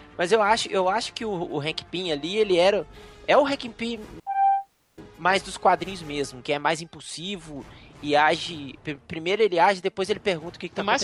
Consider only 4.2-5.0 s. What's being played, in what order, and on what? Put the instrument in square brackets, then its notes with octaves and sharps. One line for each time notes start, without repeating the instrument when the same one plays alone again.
[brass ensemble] G5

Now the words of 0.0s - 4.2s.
mas eu acho, eu acho que o, o Hank Pym ali, ele era é o Hank Pym